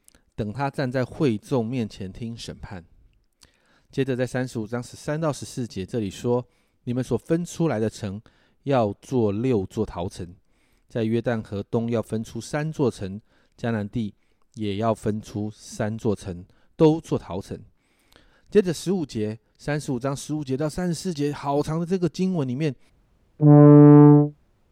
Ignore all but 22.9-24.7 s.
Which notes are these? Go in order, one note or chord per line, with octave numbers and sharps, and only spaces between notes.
D3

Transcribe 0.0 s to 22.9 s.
等他站在会众面前听审判。接着在三十五章十三到十四节这里说，你们所分出来的城要做六座逃城。在约旦河东要分出三座城，迦南地也要分出三座城，都做陶城。接着十五节，三十五章十五节到三十四节，好长的这个经文里面，